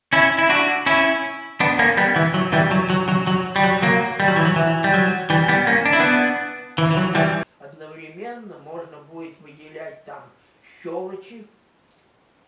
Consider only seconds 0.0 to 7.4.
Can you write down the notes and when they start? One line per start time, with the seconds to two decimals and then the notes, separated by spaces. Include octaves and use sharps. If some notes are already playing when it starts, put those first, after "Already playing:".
0.13 C#4 E4
0.39 E4
0.49 D4 F#4
0.86 C#4 E4
1.60 B3 D4
1.79 A#3 C#4
1.97 G3 B3
2.16 E3
2.34 F#3
2.53 E3 G3
2.71 F#3
2.90 F#3
3.09 F#3
3.27 F#3
3.56 G3
3.64 F#3
3.82 F#3 A#3
4.20 G3
4.28 F#3
4.36 E3
4.45 F#3
4.56 E3
4.84 G3
4.94 F#3
5.30 E3 G3
5.48 G3 B3
5.67 A#3 C#4
5.86 D4
5.93 E4
6.00 B3 D4
6.78 E3
6.91 E3
6.97 F#3
7.15 E3 G3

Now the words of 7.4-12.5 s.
одновременно можно будет выделять там щелочи,